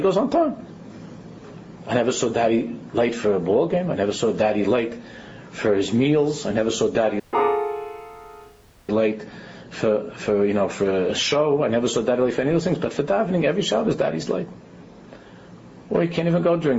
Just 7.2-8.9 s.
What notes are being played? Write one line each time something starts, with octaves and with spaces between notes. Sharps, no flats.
F4 G#4 A4 F#5 A#5 D6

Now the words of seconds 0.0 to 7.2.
goes on time. I never saw daddy late for a ball game. I never saw daddy late for his meals. I never saw daddy